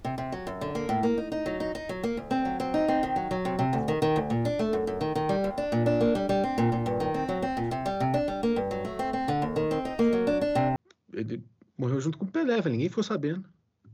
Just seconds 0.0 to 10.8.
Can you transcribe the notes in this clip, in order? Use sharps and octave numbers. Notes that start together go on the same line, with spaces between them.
C3
C3
F#3
F#2
D3
A#3
A2
A#3
D#4
D#4
F#3
D#4
D#4
F#3
A#3
D2
C4
F#3
C4
D#4
C4
D#3
F#3
F#3
C3
C3
D2
D#3
D#3
D2
A#2
D4
A3
F#2
F#2
D#3
D#3
G3
D#2
D4
A#2
D4
A#3
G3
G3
C4
A#2
A#2
G2
D#3
C4
F#3
C4
A#2
C3
G3
C3
D4
G3
A#3
G2
F#3
A3
C4
C4
D3
D#2
D#3
C4
D#4
A#3
F#3
D4
D4
C3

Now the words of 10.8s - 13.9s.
ele morreu junto com o Pelé, velho. Ninguém ficou sabendo.